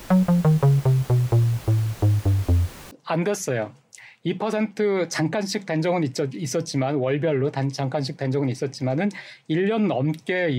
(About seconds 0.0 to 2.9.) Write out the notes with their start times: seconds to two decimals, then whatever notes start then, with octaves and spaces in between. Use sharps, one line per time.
0.10 F#3
0.28 F3
0.45 D#3
0.63 C#3
0.85 C3
1.10 B2
1.32 A#2
1.68 A2
2.02 G#2
2.25 G2
2.49 F2